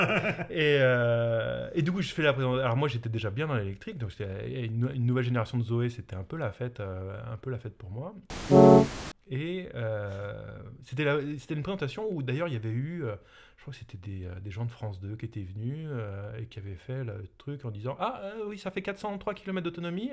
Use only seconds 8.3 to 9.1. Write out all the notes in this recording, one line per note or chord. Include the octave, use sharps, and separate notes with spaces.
C#3 F#3 A3